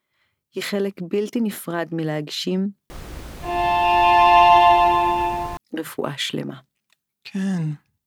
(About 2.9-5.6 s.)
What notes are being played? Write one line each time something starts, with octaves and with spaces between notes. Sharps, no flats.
F4 A5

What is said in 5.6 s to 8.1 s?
רפואה שלמה. כן,